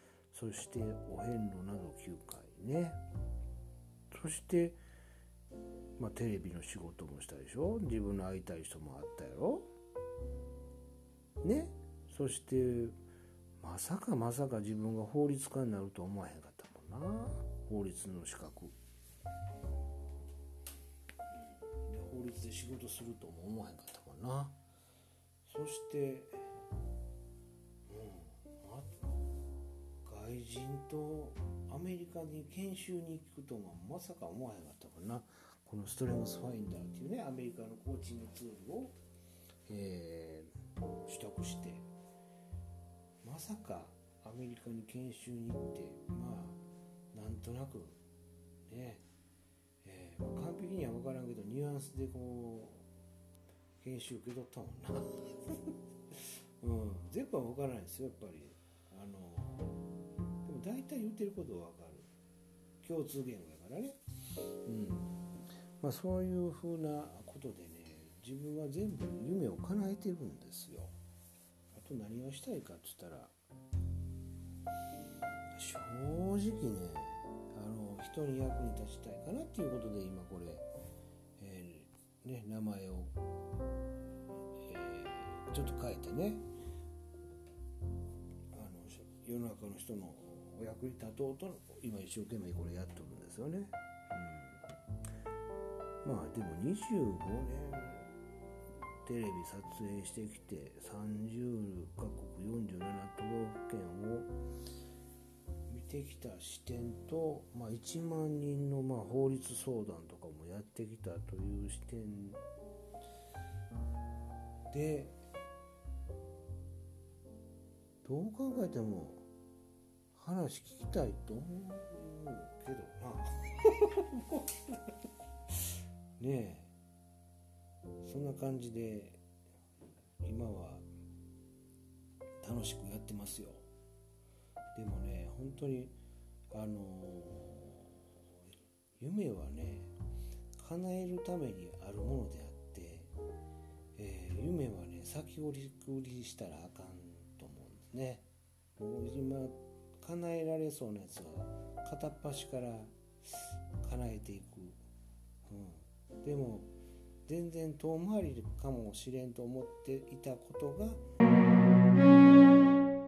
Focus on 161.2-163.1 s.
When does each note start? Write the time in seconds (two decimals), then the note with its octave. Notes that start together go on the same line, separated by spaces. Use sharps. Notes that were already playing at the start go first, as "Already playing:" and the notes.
Already playing: B2 F#3 A#3
161.97 C#4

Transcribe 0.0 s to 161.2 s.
そして お遍路など9回ね。そしてまあテレビの仕事もしたでしょ？自分の会いたい人もあったやろ？ね？そしてまさかまさか自分が法律家になると思わへんかったもんな。法律の資格。法律で仕事するとも思わへんかったもんな。そしてうんま外人とアメリカに研修に行くとはまさか思わへんかったもんな。このストレングスファインダーっていうねアメリカのコーチングツールを、えー、取得して。まさかアメリカに研修に行ってまあなんとなくねえー、完璧には分からんけどニュアンスでこう研修受け取ったもんな、うん、全部は分からないですよやっぱり。あの大体言ってることは分かる。共通言語やからね。うん。まあそういうふうなことでね自分は全部夢を叶えてるんですよ。あと何をしたいかっつったら正直ねあの人に役に立ちたいかなっていうことで今これ、えー、ね、名前を、えー、ちょっと変えてねあの世の中の人のお役に立とうと今一生懸命これやっとるんですよね。うん、まあでも25年 テレビ撮影してきて30カ国47都道府県を 見てきた視点と、まあ、1万人のまあ法律相談とかもやってきたという視点 でどう考えても話聞きたいと思うけどな。ねえ。そんな感じで今は楽しくやってますよ。でもね本当にあの夢はね叶えるためにあるものであって、えー、夢はね先送りしたらあかんと思うんですね。もう叶えられそうなやつは片っ端から叶えていく、うん、でも全然遠回りかもしれんと思っていたことが